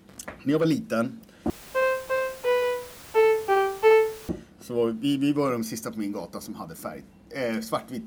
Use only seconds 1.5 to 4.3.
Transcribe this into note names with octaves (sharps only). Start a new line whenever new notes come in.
C5
C5
B4
A4
G4
A4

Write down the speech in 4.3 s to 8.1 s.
så var vi, vi var de sista på min gata som hade färg, eh, svartvit